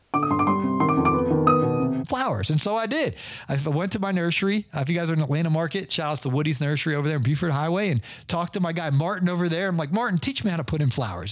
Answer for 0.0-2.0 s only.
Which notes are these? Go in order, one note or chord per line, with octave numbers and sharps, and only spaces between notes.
D3 D6
D#6
G2 C6
D6
G3 C6
C3
D#3 C6
D6
F2
D6
B3
D#3
B3 D#6
B2
C3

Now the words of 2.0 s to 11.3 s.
flowers. And so I did. I went to my nursery. If you guys are in Atlanta market, shout out to Woody's Nursery over there in Buford Highway and talked to my guy Martin over there. I'm like, Martin, teach me how to put in flowers.